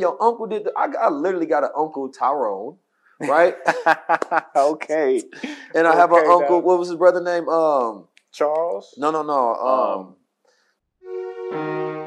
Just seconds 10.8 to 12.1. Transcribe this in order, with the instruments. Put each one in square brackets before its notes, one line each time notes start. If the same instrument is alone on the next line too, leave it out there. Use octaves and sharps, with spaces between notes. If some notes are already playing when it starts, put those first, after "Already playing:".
[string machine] F#4 A#4
[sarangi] D#3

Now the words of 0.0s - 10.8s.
Your uncle did. The, I, got, I literally got an uncle Tyrone, right? okay. And I have an uncle. What was his brother name? Um, Charles. no, no, no.